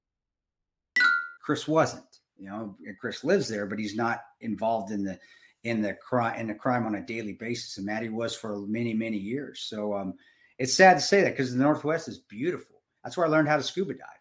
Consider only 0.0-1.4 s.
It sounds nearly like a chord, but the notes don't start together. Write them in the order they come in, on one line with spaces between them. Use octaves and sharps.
B6 F#6 F6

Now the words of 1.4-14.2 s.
Chris wasn't. You know, Chris lives there, but he's not involved in the in the crime in the crime on a daily basis, and Maddie was for many many years. So um, it's sad to say that because the Northwest is beautiful. That's where I learned how to scuba dive.